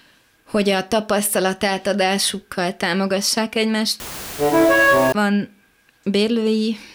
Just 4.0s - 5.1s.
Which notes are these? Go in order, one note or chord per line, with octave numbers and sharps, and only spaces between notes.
D3
E4
C#5
C3